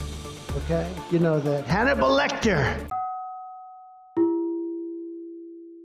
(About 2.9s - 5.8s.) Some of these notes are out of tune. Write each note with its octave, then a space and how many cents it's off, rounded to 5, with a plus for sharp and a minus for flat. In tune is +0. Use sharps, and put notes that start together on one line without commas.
F#5 +10 D#6 +30
E4 +30 G4 +40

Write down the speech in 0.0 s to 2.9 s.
okay? You know that. Hannibal Lecter.